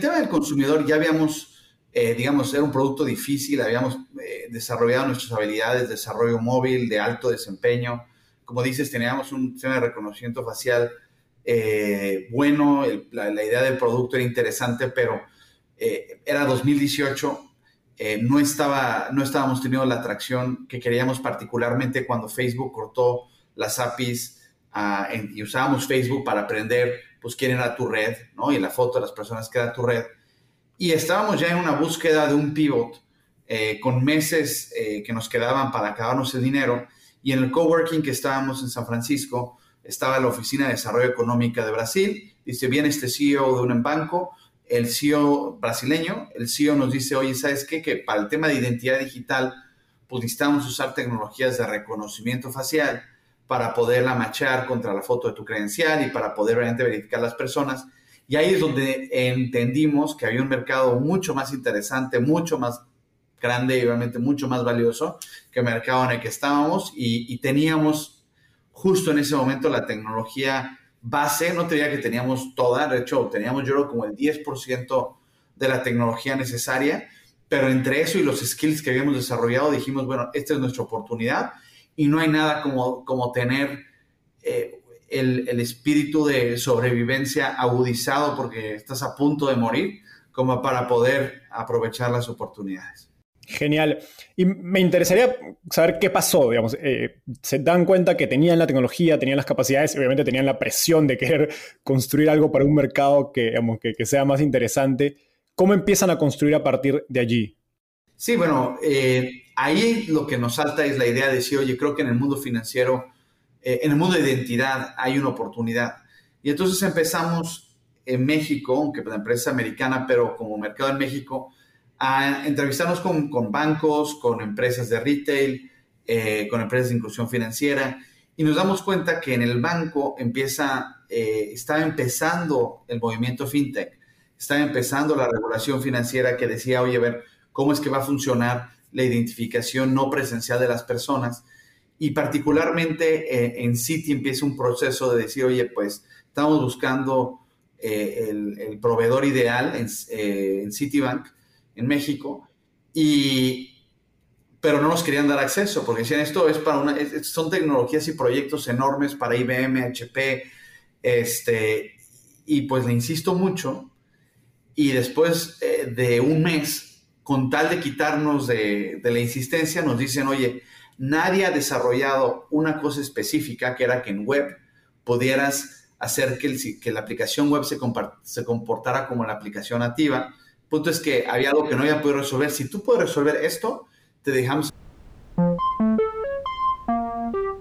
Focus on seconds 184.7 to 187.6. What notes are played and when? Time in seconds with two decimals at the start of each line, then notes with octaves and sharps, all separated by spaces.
185.38 F3
185.59 C6
185.80 A3
185.98 A4
186.24 C#5
186.46 C6
186.88 A#3
187.34 G4